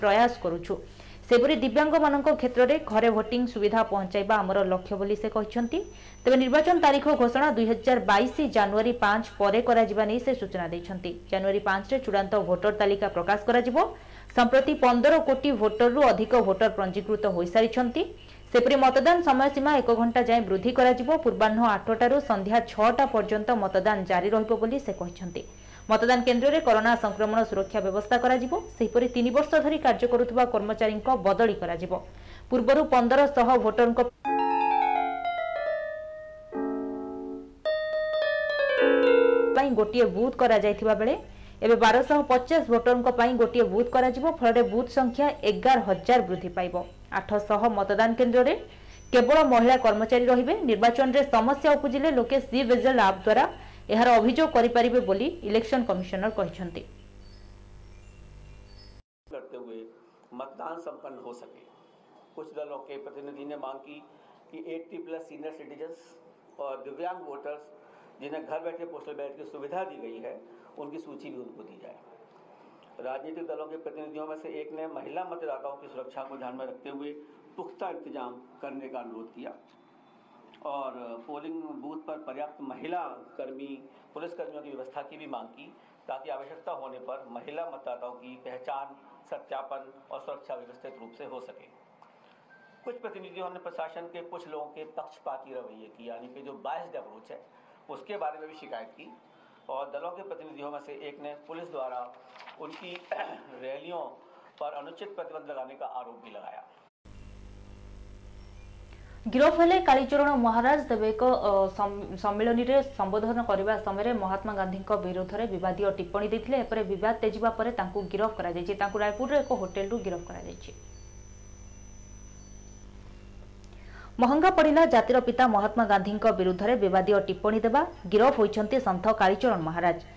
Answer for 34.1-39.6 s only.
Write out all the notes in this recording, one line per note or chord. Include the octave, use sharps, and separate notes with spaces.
C#4 F4 A4 G#5
A#5
A5
G#5
G5
F#5
F5
F5
E5
D5
D#5
A3 C#4 F#4 A4
D#5
D#5
D#5
D5
D5
C#5
C5
C#4 F4 A4 B4
B4
A#4